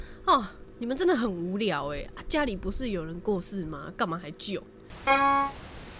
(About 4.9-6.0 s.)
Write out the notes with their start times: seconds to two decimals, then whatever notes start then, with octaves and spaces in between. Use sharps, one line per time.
5.07 C#4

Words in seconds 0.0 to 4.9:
：“哦，你们真的很无聊哎、家里不是有人过世吗？干嘛还救？”